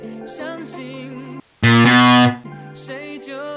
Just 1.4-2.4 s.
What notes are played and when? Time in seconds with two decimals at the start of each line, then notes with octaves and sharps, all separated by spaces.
1.63 A#2
1.85 B2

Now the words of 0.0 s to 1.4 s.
相信